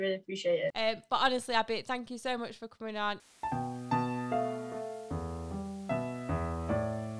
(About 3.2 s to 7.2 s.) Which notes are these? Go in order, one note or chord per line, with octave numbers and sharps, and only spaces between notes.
A5
B2 G5
B2 A5
A3 F5
A3
E2
G3
B2 E5
E2
A2 D5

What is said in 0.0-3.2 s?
I really appreciate it. um, but honestly, Abby, thank you so much for coming on.